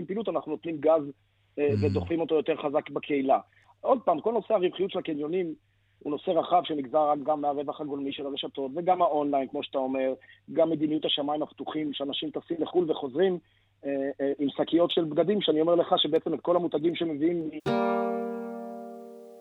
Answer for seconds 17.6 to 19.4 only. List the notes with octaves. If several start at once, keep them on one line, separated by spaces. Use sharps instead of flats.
G3 A#3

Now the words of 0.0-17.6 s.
פעילות, אנחנו נותנים גז אה, ודוחפים אותו יותר חזק בקהילה. עוד פעם, כל נושא הרווחיות של הקניונים הוא נושא רחב שנגזר גם מהרווח הגולמי של הרשתות, וגם האונליין, כמו שאתה אומר, גם מדיניות השמיים הפתוחים, שאנשים טסים לחו"ל וחוזרים עם שקיות של בגדים, שאני אומר לך שבעצם את כל המותגים שמביאים